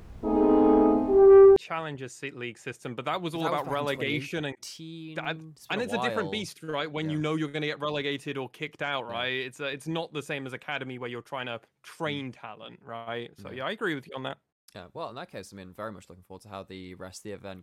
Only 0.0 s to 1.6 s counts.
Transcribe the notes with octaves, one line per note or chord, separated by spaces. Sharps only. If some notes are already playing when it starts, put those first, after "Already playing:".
A3 B3 C4 D#4 G#4
G4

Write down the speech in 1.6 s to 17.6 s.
Challenger League system, but that was all that about in relegation and 2018, and, it's and it's a different beast, right? When you know you're going to get relegated or kicked out, Yeah. right? It's a, it's not the same as academy where you're trying to train talent, right? So Yeah. yeah, I agree with you on that. Yeah, well, in that case, I mean, very much looking forward to how the rest of the event